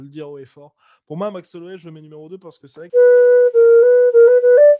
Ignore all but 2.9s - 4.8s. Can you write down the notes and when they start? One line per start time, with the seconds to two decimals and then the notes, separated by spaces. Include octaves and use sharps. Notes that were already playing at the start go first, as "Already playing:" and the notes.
2.93 B4
3.53 A#4
3.82 B4
4.13 A#4
4.27 B4
4.42 B4
4.57 D5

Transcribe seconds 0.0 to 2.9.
le dire haut et fort. Pour moi, Max Holloway, je le mets numéro 2 parce que c'est vrai